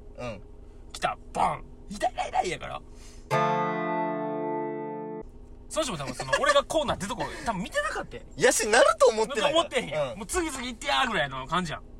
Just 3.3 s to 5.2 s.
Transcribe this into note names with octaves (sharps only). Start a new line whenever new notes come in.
D3 F3 A3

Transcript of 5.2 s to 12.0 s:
その人も多分その、俺がこうなってるとこ、 多分見てなかったやん。やし、なると思ってない。思ってへんやん。うんもう次々行ってやーぐらいの感じやん。